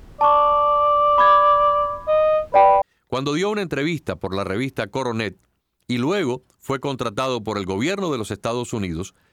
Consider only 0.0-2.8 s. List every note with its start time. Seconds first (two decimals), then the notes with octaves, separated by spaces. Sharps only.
0.21 D5 A5 C#6
1.18 B5 D6 G#6
2.08 D#5
2.54 B4 D5 G5